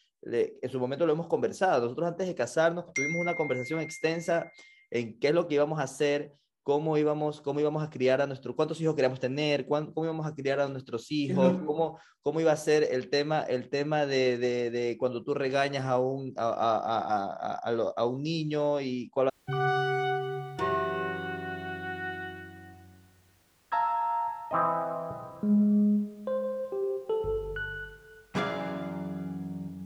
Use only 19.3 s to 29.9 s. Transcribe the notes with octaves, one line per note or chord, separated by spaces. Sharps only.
C#3 G4 F#5 D6
F#2 E3 E4 F#4 G4 E5
F5 A5 A#5 E6 G#6
E3 C4 D#5
G#3
C5
G4
A4
G1
F#6
F#2 E3 G#4 D5 F5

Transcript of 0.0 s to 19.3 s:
en su momento lo hemos conversado. Nosotros antes de casarnos tuvimos una conversación extensa en qué es lo que íbamos a hacer, cómo íbamos, cómo íbamos a criar a nuestros, cuántos hijos queríamos tener, cómo íbamos a criar a nuestros hijos, cómo, cómo iba a ser el tema, el tema de, de, de cuando tú regañas a un, a, a, a, a, un niño y cuál va